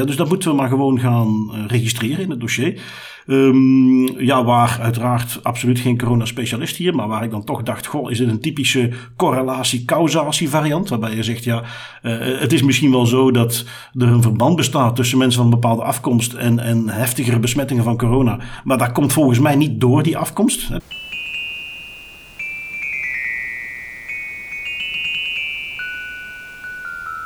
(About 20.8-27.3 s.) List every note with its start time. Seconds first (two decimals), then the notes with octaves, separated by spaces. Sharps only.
20.91 E7 F#7
21.12 D#7 F7
21.26 E7
21.34 D#7 F7
22.39 D7 E7
22.74 D7
22.82 C#7 D#7
22.93 C7 D7
23.03 B6 C#7
23.14 A#6 C7
23.24 B6 C#7
24.09 C#7 D#7
24.52 C#7 D#7
24.65 D#7 F7
24.80 E7 F#7
24.94 D#7 F7
25.04 D#7 F7
25.15 E7 F#7
25.26 D#7 F7
25.36 D7 E7
25.79 F#6
26.64 F#6
26.85 F6
27.06 E6